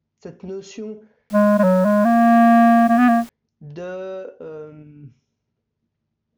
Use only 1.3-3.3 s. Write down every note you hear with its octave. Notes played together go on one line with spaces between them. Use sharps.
G#3
G#3
F#3
G#3
A#3
A#3
B3
A#3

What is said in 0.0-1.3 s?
cette, notion